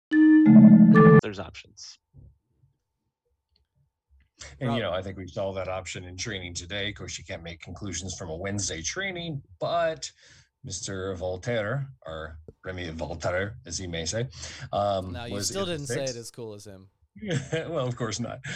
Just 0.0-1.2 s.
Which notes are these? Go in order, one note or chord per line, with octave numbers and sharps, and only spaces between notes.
D#4 A6
C#3 F3 G#3 A3
D3 E3 A4 D6 A6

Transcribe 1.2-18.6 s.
There's options. And you know, I think we saw that option in training today. Of course, you can't make conclusions from a Wednesday training, but Mr. Walter, or Remi Walter, as he may say, um, now you still didn't say it as cool as him. well, of course not.